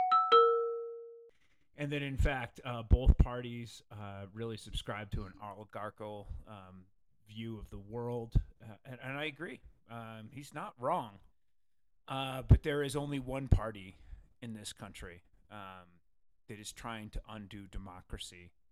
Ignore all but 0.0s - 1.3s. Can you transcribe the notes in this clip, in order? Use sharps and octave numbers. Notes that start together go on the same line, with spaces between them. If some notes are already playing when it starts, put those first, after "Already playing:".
Already playing: F#5
E6
A#4 E6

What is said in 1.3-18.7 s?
and that in fact uh, both parties uh, really subscribe to an oligarchical um, view of the world, uh, and, and, I agree. Um, he's not wrong. Uh, but there is only one party in this country um, that is trying to undo democracy